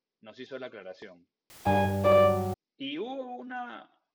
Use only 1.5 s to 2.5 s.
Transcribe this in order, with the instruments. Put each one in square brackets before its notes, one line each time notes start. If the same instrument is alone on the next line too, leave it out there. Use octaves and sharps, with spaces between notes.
[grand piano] G2 [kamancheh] G#5
[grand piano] G2
[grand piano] F#3 [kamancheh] D5
[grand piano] F#3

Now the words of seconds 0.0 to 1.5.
nos hizo la aclaración.